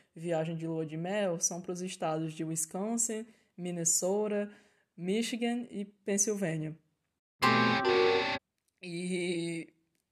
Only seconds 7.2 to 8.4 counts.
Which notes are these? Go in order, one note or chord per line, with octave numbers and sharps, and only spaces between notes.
B2 E3 A3 C4 C#4 G4 C6
C#4 D4 F#4 A#4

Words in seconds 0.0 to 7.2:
viagem de lua de mel são para os estados de Wisconsin, Minnesota, Michigan e Pensilvânia.